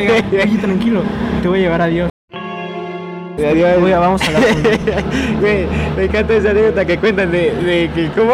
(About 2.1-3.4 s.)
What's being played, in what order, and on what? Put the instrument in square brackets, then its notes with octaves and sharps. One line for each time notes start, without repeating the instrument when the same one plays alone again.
[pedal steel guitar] F3 C#5 [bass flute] G#3 [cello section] F4 [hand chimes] F#4